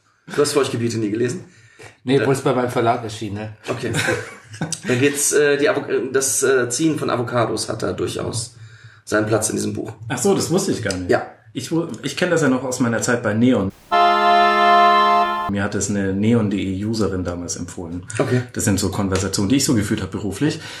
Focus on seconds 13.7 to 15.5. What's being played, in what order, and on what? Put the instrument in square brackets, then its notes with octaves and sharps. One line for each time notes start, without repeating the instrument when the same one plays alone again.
[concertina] G#3 F4 F5 A5 C6 E6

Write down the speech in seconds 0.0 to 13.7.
Du hast Feuchtgebiete nie gelesen? Nee, wo es bei meinem Verlag erschien, ne? Okay. Dann geht's, äh, die Avo das äh, Ziehen von Avocados hat da durchaus seinen Platz in diesem Buch. Ach so, das wusste ich gar nicht. Ja. Ich, ich kenne das ja noch aus meiner Zeit bei Neon.